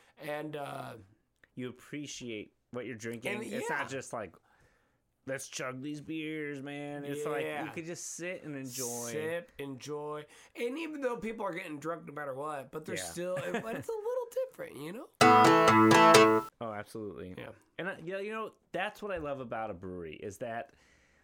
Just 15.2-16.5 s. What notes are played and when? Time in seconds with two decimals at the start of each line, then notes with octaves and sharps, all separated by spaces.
15.21 A2 B3
15.45 E3 A3
15.68 A2
15.91 E3 A3
16.14 A2 A3